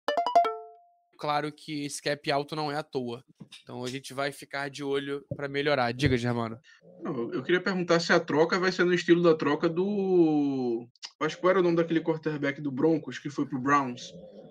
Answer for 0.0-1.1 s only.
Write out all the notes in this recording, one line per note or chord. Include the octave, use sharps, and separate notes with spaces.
D5
F5
B5
F5
A4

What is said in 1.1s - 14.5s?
claro que esse cap alto não é à toa. Então a gente vai ficar de olho pra melhorar. Diga, Germano. Eu queria perguntar se a troca vai ser no estilo da troca do. Acho que era o nome daquele quarterback do Broncos que foi pro Browns?